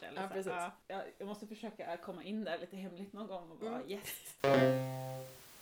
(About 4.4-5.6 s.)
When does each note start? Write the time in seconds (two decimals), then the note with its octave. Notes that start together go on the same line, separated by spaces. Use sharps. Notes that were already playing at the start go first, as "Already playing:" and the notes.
4.44 C#3
4.54 C3